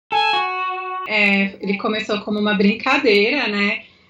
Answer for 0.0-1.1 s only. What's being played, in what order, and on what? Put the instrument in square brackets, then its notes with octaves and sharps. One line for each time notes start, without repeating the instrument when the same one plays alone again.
[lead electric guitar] A4 [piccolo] G#5
[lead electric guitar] F#4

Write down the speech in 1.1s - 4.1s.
É, ele começou como uma brincadeira, né?